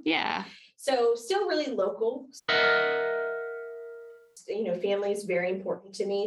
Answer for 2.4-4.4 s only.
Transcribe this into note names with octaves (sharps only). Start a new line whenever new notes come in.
A#4 D#5 E5 F#5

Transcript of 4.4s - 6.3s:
You know, family is very important to me.